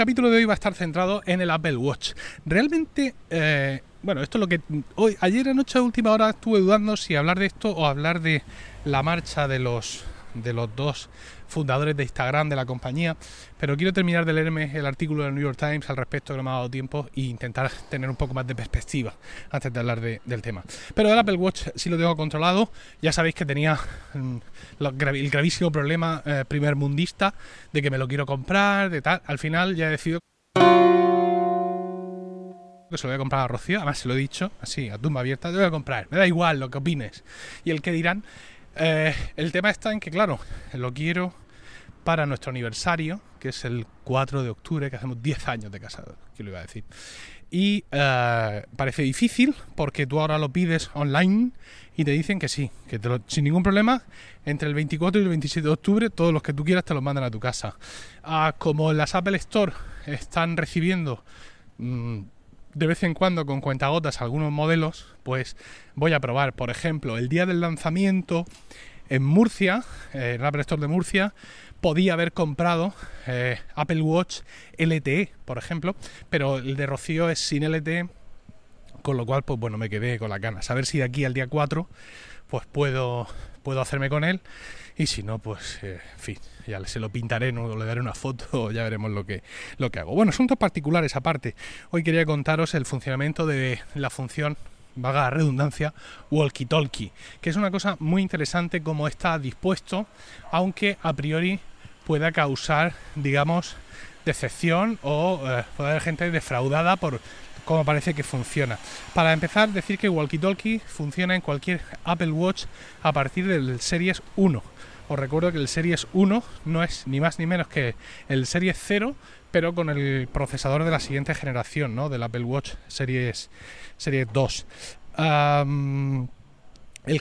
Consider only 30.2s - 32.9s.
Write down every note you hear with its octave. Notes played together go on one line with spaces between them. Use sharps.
F#3 F4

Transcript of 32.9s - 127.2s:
que se lo voy a comprar a Rocío, además se lo he dicho, así, a tumba abierta, te voy a comprar, me da igual lo que opines. Y el que dirán, eh, el tema está en que, claro, lo quiero para nuestro aniversario, que es el 4 de octubre, que hacemos 10 años de casados, que lo iba a decir. Y eh, parece difícil porque tú ahora lo pides online y te dicen que sí, que sin ningún problema, entre el 24 y el 27 de octubre, todos los que tú quieras te los mandan a tu casa. Ah, como las Apple Store están recibiendo mm, de vez en cuando con cuentagotas algunos modelos, pues voy a probar, por ejemplo, el día del lanzamiento en Murcia, en Apple Store de Murcia, podía haber comprado eh, Apple Watch LTE, por ejemplo, pero el de Rocío es sin LTE, con lo cual, pues bueno, me quedé con la ganas. A ver si de aquí al día 4, pues puedo, puedo hacerme con él. Y si no, pues, eh, en fin, ya se lo pintaré, no le daré una foto, ya veremos lo que, lo que hago. Bueno, asuntos particulares aparte. Hoy quería contaros el funcionamiento de la función vaga redundancia, walkie-talkie, que es una cosa muy interesante como está dispuesto, aunque a priori pueda causar, digamos, decepción o eh, puede haber gente defraudada por cómo parece que funciona. Para empezar, decir que Walkie Talkie funciona en cualquier Apple Watch a partir del Series 1. Os recuerdo que el Series 1 no es ni más ni menos que el Series 0, pero con el procesador de la siguiente generación, ¿no? Del Apple Watch Series, Series 2. El